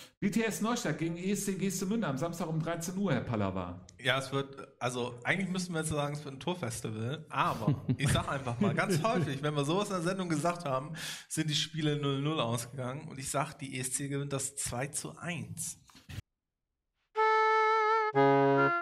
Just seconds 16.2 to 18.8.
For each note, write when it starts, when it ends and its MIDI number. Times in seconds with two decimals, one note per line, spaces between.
17.16 18.09 69
18.15 18.67 49
18.15 18.53 68
18.56 18.78 65